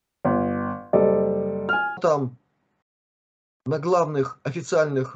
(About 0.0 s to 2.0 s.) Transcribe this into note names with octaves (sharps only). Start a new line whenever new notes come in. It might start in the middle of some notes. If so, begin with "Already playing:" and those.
G1
F#1 G3 A4 D5 D#5
G#5 F6